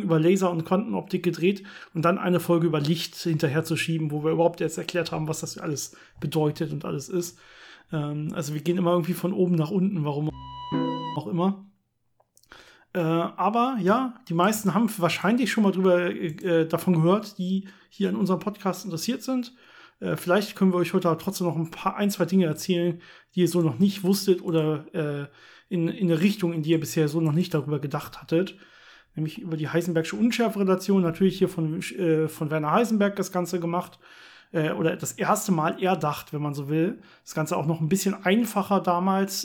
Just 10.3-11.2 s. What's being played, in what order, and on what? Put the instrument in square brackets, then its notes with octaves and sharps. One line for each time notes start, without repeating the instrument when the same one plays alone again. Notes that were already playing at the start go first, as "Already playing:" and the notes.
Already playing: [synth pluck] C2 C3
[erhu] B5
[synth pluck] D#3 G3 C4 E4 B4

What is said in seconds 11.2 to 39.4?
auch immer. Äh, aber ja, die meisten haben wahrscheinlich schon mal drüber äh, davon gehört, die hier in unserem Podcast interessiert sind. Äh, vielleicht können wir euch heute aber trotzdem noch ein paar, ein, zwei Dinge erzählen, die ihr so noch nicht wusstet oder äh, in, in eine Richtung, in die ihr bisher so noch nicht darüber gedacht hattet. Nämlich über die Heisenbergsche Unschärferelation, natürlich hier von, äh, von Werner Heisenberg das Ganze gemacht. Äh, oder das erste Mal erdacht, wenn man so will. Das Ganze auch noch ein bisschen einfacher damals.